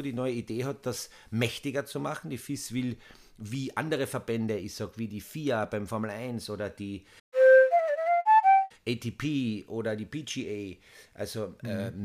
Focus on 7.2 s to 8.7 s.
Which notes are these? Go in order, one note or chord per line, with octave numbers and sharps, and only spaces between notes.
C5
F5
E5
D5
E5
F5
A5
G5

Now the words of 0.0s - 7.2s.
die neue Idee hat, das mächtiger zu machen. Die FIS will wie andere Verbände, ich sag wie die FIA beim Formel 1 oder die